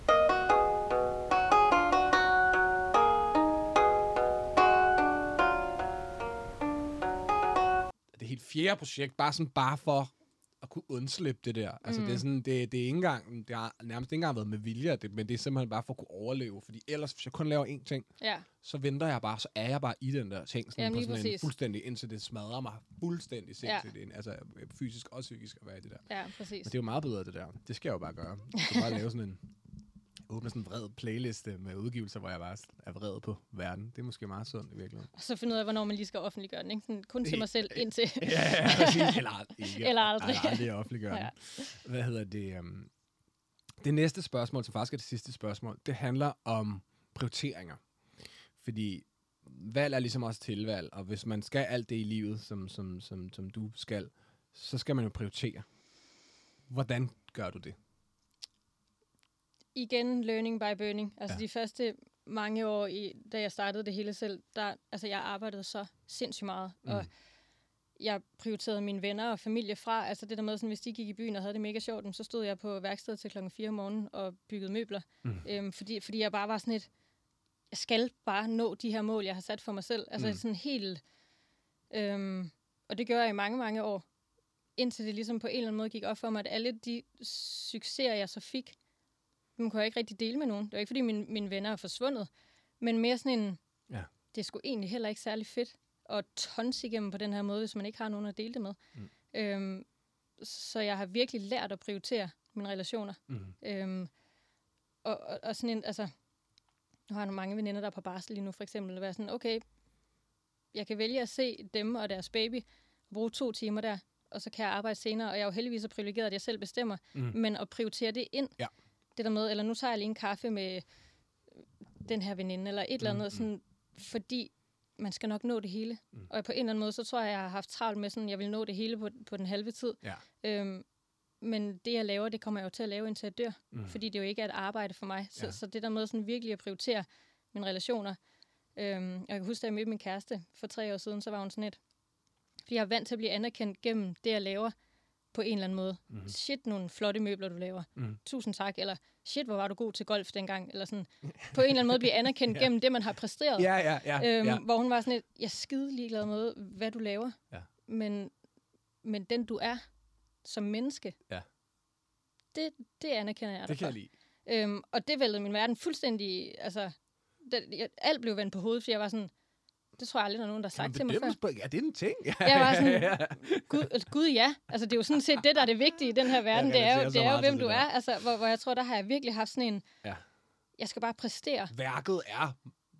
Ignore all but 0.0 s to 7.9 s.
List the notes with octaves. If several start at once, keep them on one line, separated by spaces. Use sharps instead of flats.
A#3 D#5
F#4
B2 G#4
B2
F#3 F#4
G#4
D4 F4
F#4
F#3 F#4
F#3
A#3 G#4
D#4
B2 G#4
B2
G#3 F#4
D4
F#3 F4
F#3
A#3
D4
F#3
G#4
F#3
F#4